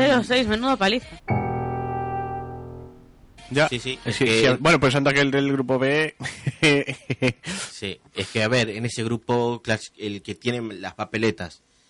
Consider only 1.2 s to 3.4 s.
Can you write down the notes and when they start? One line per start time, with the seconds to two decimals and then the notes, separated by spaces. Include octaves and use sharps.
1.28 E1 G4 G#5 C#7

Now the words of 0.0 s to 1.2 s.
0-6, menuda paliza.